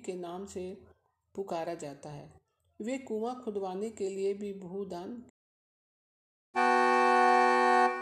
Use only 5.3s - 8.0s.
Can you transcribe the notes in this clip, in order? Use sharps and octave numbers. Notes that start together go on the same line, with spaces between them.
B3 F#4 G5 A5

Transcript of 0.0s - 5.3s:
के नाम से पुकारा जाता है। वे कुआँ खुदवाने के लिए भी भूदान